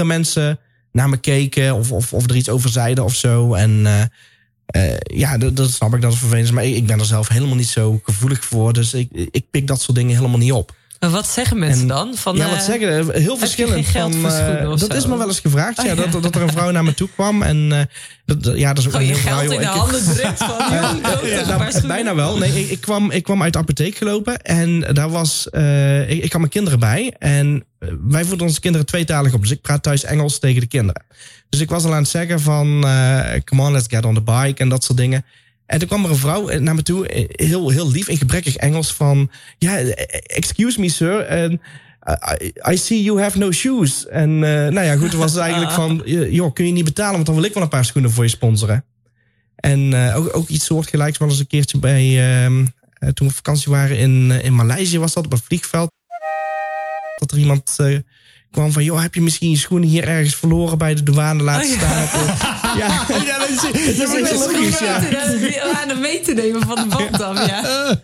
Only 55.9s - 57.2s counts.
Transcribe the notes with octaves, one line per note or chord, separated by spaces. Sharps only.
F5
D#5 G5
D#5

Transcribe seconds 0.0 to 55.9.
mensen naar me keken of, of, of er iets over zeiden of zo. En eh, ja, dat, dat snap ik dat het vervelend. Maar ik, ik ben er zelf helemaal niet zo gevoelig voor. Dus ik, ik pik dat soort dingen helemaal niet op. Wat zeggen mensen En- dan? Van, ja, wat zeggen? Heel verschillend. van, dat zo? is me wel eens gevraagd. Oh, ja, ja. Dat, dat er een vrouw naar me toe kwam. En eh, dat, ja, dat is ook Gewoon een heel geld verhaal, in de joh. Handen drukt van, Ja, nou, bijna wel. Nee, ik, ik, kwam, ik kwam uit de apotheek gelopen en daar was, eh, ik, ik had mijn kinderen bij. En eh, wij voeden onze kinderen tweetalig op. Dus ik praat thuis Engels tegen de kinderen. Dus ik was al aan het zeggen van, come on, let's get on the bike en dat soort dingen. En toen kwam er een vrouw naar me toe, eh, heel, heel lief in gebrekkig Engels van, ja, eh, excuse me sir, en I, I see you have no shoes. En eh, nou ja, goed, was het eigenlijk van, joh, kun je niet betalen, want dan wil ik wel een paar schoenen voor je sponsoren. En ook, ook iets soortgelijks wel eens een keertje bij... ehm, eh, toen we op vakantie waren in, in Maleisië was dat op een vliegveld.